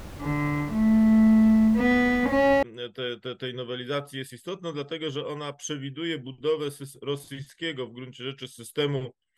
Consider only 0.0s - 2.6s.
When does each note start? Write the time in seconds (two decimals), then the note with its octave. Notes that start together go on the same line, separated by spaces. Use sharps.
0.21 D3
0.73 A3
1.77 B3
2.29 C#4